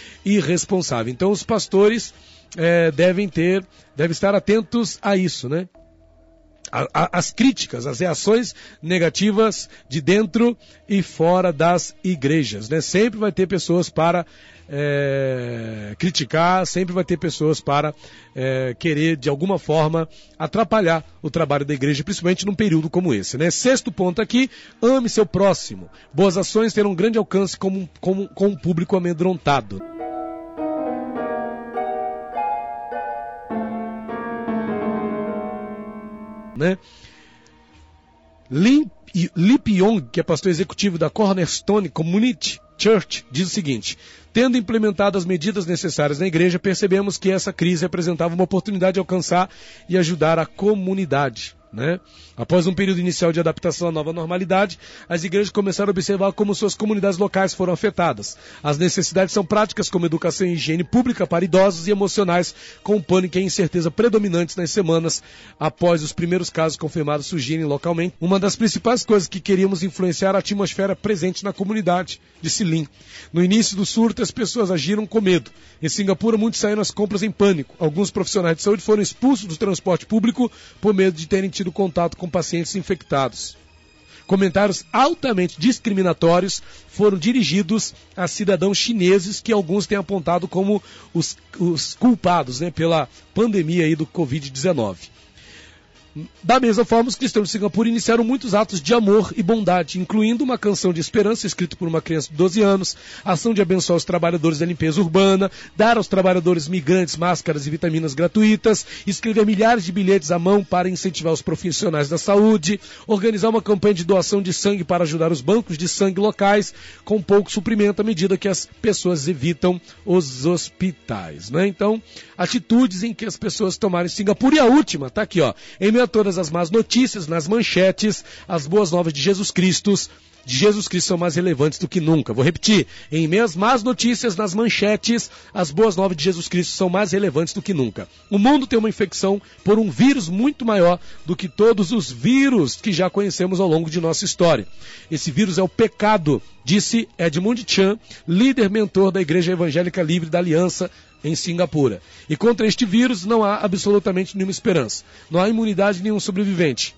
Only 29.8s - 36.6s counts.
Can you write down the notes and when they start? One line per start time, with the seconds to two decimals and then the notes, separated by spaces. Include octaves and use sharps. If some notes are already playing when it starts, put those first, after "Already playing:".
Already playing: E4
29.98 A#4 D#5 F#5
30.57 D#4 A#4 D#5 F#5
30.77 C4
30.86 B3
31.15 A#3 G4 A#4 D#5 F#5
31.74 G4 A#4 D#5 F#5
32.32 B4 D5 F5 G#5
32.91 B4 D5 F5 G#5
33.50 A3 F#4 A4 C5 F5
34.08 A#3 F#4 A4 C5 F5
34.48 A3
34.67 G#3 F4 A#4 D5 F#5
34.81 A3
34.96 G#3
35.10 G#3
35.26 F4 A#4 D5 F#5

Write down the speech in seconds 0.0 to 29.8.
irresponsável. Então, os pastores é, devem ter, devem estar atentos a isso, né? As críticas, as reações negativas de dentro e fora das igrejas. Né? Sempre vai ter pessoas para é, criticar, sempre vai ter pessoas para é, querer, de alguma forma, atrapalhar o trabalho da igreja, principalmente num período como esse. Né? Sexto ponto aqui, ame seu próximo. Boas ações terão um grande alcance com, com, com um público amedrontado.